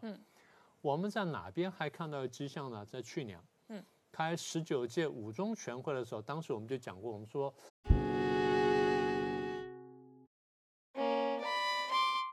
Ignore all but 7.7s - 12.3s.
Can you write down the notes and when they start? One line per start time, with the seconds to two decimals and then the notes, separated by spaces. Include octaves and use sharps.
7.90 G1 C3 F#4 G#4
10.96 A#3 C#4
11.41 D5 B5
11.91 C6 D6